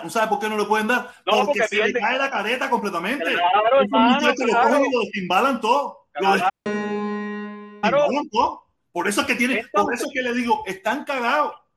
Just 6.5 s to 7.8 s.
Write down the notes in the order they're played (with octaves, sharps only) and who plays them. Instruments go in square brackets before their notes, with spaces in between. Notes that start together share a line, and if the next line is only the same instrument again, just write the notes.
[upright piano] G#3